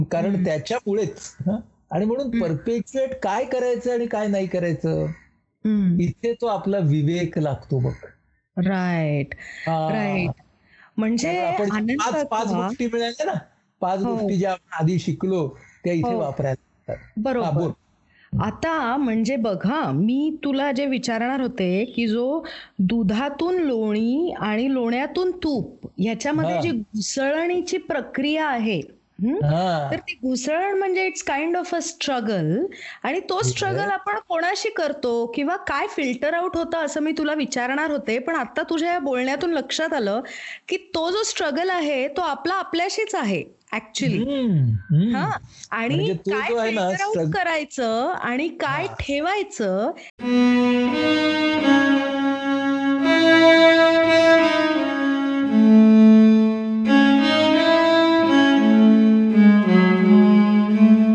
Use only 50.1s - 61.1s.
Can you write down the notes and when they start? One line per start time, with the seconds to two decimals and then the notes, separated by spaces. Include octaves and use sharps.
50.22 B3
50.91 D#4
51.61 C#4
51.96 C#4
53.01 E4
54.06 E4
54.41 D#4
54.77 C#4
55.47 A3
56.86 C#4
57.22 D#4
57.56 E4
58.26 C#4
58.61 A3
59.31 G#3
59.66 F#3
60.02 G#3
60.72 A3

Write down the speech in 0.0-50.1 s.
कारण त्याच्यामुळेच आणि म्हणून परपेच्युएट काय करायचं आणि काय नाही करायचं? इथे तो आपला विवेक लागतो बघ. राईट राईट म्हणजे पाच पाच गोष्टी मिळाल्या ना. पाच गोष्टी ज्या आपण आधी शिकलो त्या इथे वापरायला. बरोबर. आता म्हणजे बघा मी तुला जे विचारणार होते की जो दुधातून लोणी आणि लोण्यातून तूप ह्याच्यामध्ये जी घुसळणीची प्रक्रिया आहे तर ती घुसळण म्हणजे it's kind of a struggle आणि तो स्ट्रगल आपण कोणाशी करतो किंवा काय फिल्टर आउट होतं असं मी तुला विचारणार होते पण आता तुझ्या या बोलण्यातून लक्षात आलं की तो जो स्ट्रगल आहे तो आपला आपल्याशीच आहे ऍक्च्युली हा. आणि काय फिल्टर आउट करायचं आणि काय ठेवायचं